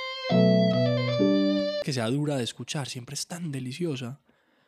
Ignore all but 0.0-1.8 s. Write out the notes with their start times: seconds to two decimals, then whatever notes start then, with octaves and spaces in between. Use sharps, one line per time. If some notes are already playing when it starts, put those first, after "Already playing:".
Already playing: C5
0.29 B2 F#3 A3 E5
0.74 B2 E5
0.86 D5
0.97 C5
1.09 D5
1.19 G3 D4 G4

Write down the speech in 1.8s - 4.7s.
que sea dura de escuchar, siempre es tan deliciosa.